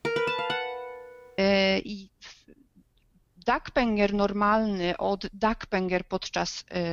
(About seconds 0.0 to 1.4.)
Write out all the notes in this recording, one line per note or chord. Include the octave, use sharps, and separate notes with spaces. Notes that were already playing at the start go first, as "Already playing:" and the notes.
A#4
B4
A5
F5
F#5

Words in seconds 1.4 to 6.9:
I Duckpenger normalny od Duckpenger podczas